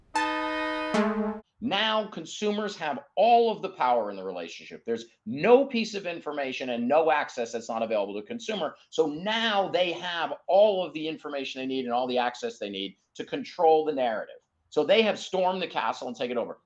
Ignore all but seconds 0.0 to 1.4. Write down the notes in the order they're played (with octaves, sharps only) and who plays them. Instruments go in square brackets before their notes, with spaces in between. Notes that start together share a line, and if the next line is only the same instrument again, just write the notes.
[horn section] D#4 B4 D#5 [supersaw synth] A5
[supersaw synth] G#3 A3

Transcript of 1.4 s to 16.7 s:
Now consumers have all of the power in the relationship. There's no piece of information and no access that's not available to consumer. So now they have all of the information they need and all the access they need to control the narrative. So they have stormed the castle and taken over.